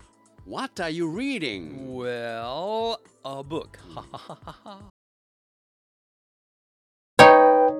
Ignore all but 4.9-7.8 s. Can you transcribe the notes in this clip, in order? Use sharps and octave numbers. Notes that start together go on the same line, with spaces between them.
D#4 B4 C#5 G5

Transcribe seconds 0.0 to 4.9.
What are you reading? Well, a book.